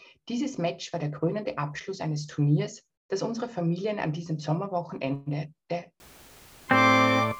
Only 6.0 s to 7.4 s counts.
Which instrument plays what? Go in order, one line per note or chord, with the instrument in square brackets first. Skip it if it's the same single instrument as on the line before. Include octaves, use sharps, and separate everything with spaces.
[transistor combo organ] A2 D5 [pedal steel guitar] C4 [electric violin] C6 D6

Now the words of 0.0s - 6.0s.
Dieses Match war der krönende Abschluss eines Turniers, das unsere Familien an diesem Sommerwochenende der